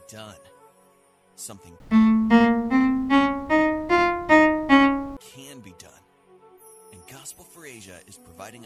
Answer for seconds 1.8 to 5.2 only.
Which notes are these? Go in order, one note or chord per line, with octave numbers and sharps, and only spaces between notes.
A3
A#3
C4
C#4
D#4
F4
D#4
C#4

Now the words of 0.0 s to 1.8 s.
done. Something